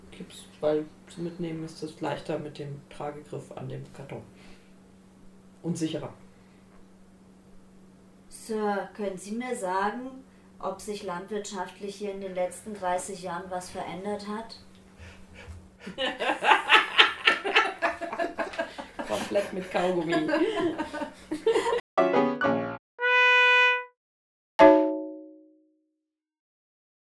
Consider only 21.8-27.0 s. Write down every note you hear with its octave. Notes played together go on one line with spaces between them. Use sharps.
F#3 C#4 F4 E5 F#5 D6
B3 C#4 G4 G#4 B4
A#1 C#4 D6 F#6
B4
D#4 F#4 C#5 E5 A5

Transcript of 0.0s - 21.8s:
gibst, weil zu mitnehmen ist das leichter mit dem Tragegriff an dem Karton. Und sicherer. Sir, können Sie mir sagen, ob sich landwirtschaftlich hier in den letzten 30 Jahren was verändert hat? Komplett mit Kaugummi.